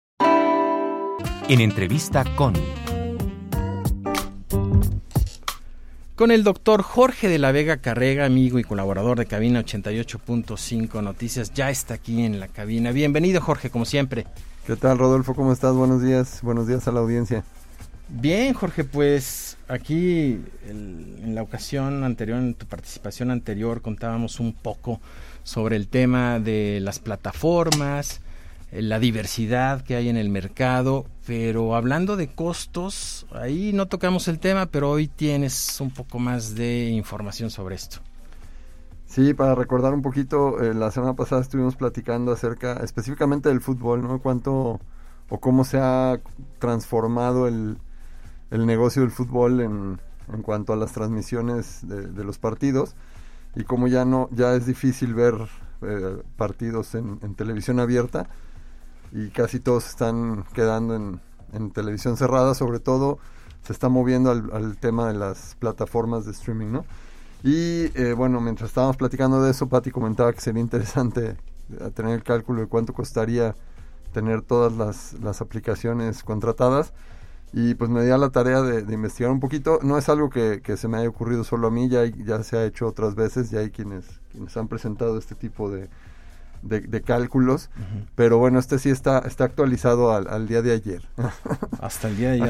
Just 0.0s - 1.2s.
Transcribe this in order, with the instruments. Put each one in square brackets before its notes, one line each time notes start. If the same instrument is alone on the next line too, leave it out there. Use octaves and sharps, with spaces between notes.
[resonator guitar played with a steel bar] G3 B3 E4 [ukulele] D4 B5 [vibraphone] G4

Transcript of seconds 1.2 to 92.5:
En entrevista con. Con el doctor Jorge de la Vega Carrega, amigo y colaborador de Cabina 88.5 Noticias, ya está aquí en la cabina. Bienvenido Jorge, como siempre. ¿Qué tal Rodolfo? ¿Cómo estás? Buenos días. Buenos días a la audiencia. Bien, Jorge, pues aquí en la ocasión anterior, en tu participación anterior, contábamos un poco sobre el tema de las plataformas, eh, la diversidad que hay en el mercado, pero hablando de costos, ahí no tocamos el tema, pero hoy tienes un poco más de información sobre esto. Sí, para recordar un poquito, eh, la semana pasada estuvimos platicando acerca específicamente del fútbol, ¿no? Cuánto o cómo se ha transformado el, el negocio del fútbol en, en cuanto a las transmisiones de, los partidos y cómo ya no ya es difícil ver eh, partidos en, televisión abierta y casi todos están quedando en, televisión cerrada, sobre todo se está moviendo al, al, tema de las plataformas de streaming, ¿no? Y eh, bueno, mientras estábamos platicando de eso, Patti comentaba que sería interesante eh, tener el cálculo de cuánto costaría tener todas las, las aplicaciones contratadas y pues me di a la tarea de, de, investigar un poquito. No es algo que, que, se me haya ocurrido solo a mí, ya, ya se ha hecho otras veces, ya hay quienes, quienes han presentado este tipo de, de, de cálculos, uh -huh. pero bueno, este sí está, está actualizado al, al día de ayer. Hasta el día de ayer.